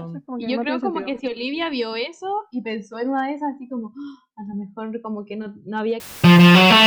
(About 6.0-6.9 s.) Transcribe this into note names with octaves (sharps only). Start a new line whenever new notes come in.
F3
F3
F#3
A3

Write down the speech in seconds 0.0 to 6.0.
entonces como que Y yo no creo como que si Olivia vio eso y pensó en una de esas así como, "Ah, a lo mejor como que no, no había